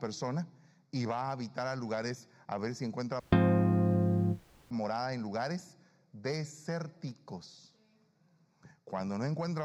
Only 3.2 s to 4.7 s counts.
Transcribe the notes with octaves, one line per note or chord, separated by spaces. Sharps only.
G#2 F3 C4